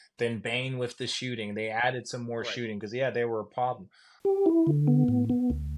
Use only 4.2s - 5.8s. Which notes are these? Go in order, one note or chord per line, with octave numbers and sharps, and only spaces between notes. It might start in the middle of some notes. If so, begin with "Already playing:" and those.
G4
E4
D3
B3
A2
B3
D2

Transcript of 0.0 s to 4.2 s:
Then Bane with the shooting. They added some more right. shooting because yeah, they were a problem.